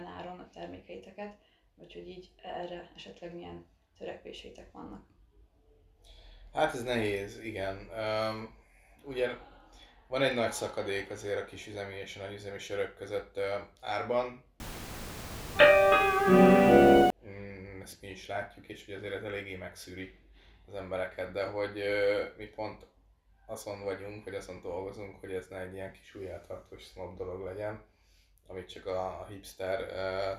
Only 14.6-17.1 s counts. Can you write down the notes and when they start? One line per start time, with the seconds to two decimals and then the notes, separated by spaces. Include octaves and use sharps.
15.60 G4 D5 D#5
15.92 G#4
16.27 C#3 F#3 G3 B3
16.66 C#2 F#5